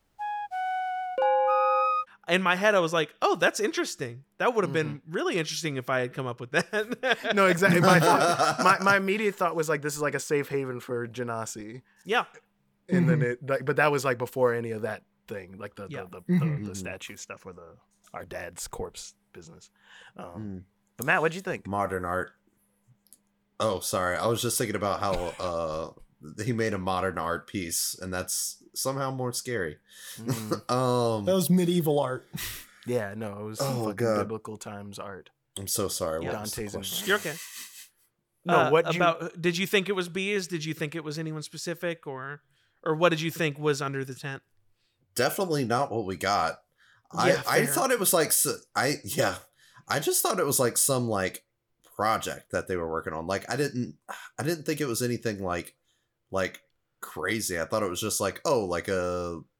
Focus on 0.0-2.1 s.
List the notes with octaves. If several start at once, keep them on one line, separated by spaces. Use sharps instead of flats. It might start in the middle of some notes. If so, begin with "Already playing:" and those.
G#5
F#5
C5 G#5
D#6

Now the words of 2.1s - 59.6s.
In my head, I was like, "Oh, that's interesting. That would have been Mm-hmm. really interesting if I had come up with that." No, exactly. My, thought, my my immediate thought was like, this is like a safe haven for Genasi, yeah, and then it like, but that was like before any of that thing, like the Yeah. the, the, the, the statue stuff or the our dad's corpse business. Um, But Matt, what'd you think? modern art. Oh, sorry. I was just thinking about how uh he made a modern art piece, and that's somehow more scary. um, That was medieval art. Yeah, no, it was Oh, God. biblical times art. I'm so sorry. Yeah. What was the Dante's question? you're okay. No, Uh, what you- about? Did you think it was bees? Did you think it was anyone specific, or or what did you think was under the tent? Definitely not what we got. Yeah, I I thought it was like s- I yeah. I just thought it was like some like project that they were working on. Like I didn't I didn't think it was anything like like crazy. I thought it was just like oh like a